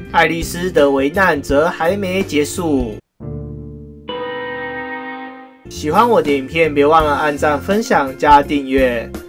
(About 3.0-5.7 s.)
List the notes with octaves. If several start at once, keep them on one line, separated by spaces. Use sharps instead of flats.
D2 A#2 D3
C4 D#4 A4 B4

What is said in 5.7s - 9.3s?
喜欢我的影片，别忘了按赞、分享、加订阅。